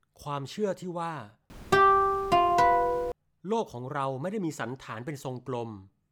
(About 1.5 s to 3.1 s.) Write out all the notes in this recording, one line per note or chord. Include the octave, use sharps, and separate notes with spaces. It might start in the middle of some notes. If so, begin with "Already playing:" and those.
G4
F4
B4